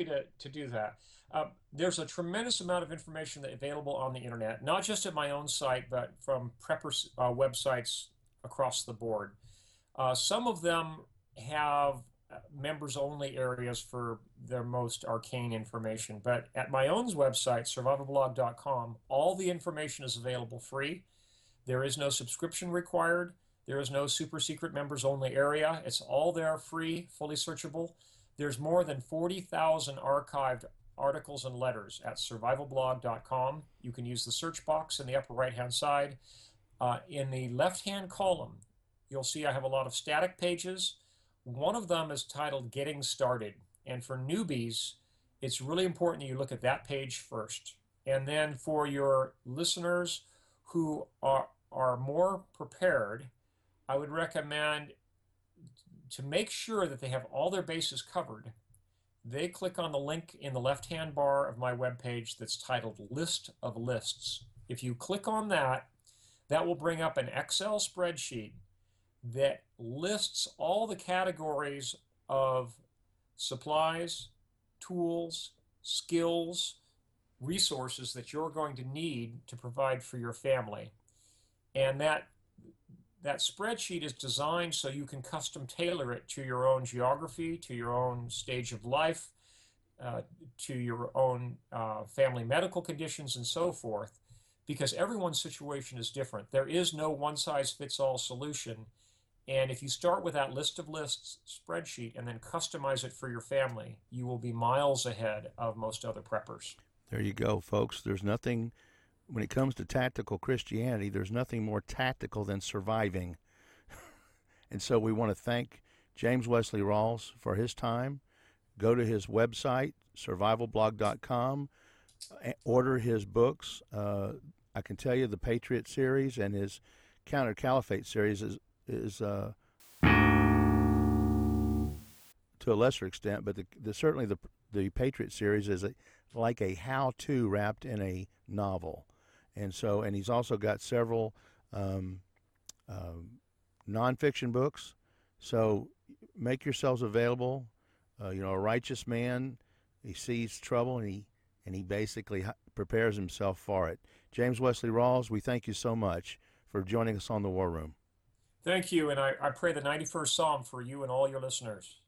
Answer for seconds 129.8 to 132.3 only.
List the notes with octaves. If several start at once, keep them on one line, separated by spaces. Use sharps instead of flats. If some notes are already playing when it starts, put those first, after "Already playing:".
D2 G#2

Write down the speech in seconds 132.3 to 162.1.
to a lesser extent, but the, the, certainly the the Patriot series is a, like a how-to wrapped in a novel, and so and he's also got several um, uh, nonfiction books. So make yourselves available. Uh, you know, a righteous man he sees trouble and he and he basically prepares himself for it. James Wesley Rawles, we thank you so much for joining us on the War Room. Thank you, and I, I pray the 91st Psalm for you and all your listeners.